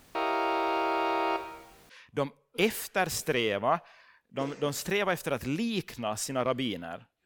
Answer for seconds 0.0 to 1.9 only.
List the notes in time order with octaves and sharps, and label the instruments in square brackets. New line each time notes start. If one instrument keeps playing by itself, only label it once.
[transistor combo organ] E4 G4 A#4 C#5 D#5 F5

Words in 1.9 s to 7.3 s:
De eftersträvar de, de strävar efter att likna sina rabbiner,